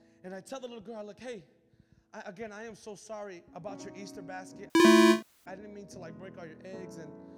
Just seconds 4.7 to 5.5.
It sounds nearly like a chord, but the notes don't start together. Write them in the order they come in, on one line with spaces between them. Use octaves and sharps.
E4 F4 A3